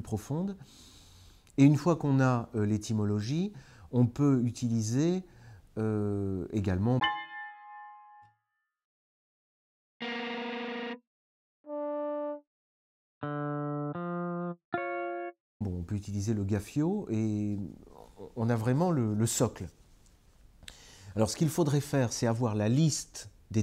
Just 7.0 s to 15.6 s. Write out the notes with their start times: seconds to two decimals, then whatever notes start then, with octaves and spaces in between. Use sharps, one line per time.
7.01 G#5 C6 A6 C7 F#7
10.02 A#3 B3
11.67 D4
13.23 D3
13.95 F3
14.74 F4 C#5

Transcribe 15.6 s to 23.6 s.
bon, on peut utiliser le gaffio et on a vraiment le, socle. Alors ce qu'il faudrait faire, c'est avoir la liste des